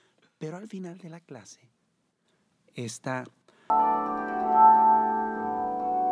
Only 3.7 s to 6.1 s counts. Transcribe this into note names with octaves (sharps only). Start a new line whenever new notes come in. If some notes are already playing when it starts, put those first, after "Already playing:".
Already playing: A2 F#3 B3 D4 E5 F#5
D5
C#5
G4
G4
F#4
D3 A3 C#4 G4
A4
A4
G4
G2 F#3 B3
F#4